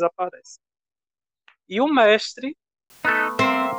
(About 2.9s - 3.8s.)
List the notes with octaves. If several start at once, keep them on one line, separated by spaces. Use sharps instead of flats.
A3 B3 D#4 A4
A#3 C4 E5 C6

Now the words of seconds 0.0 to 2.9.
aparecem. E o mestre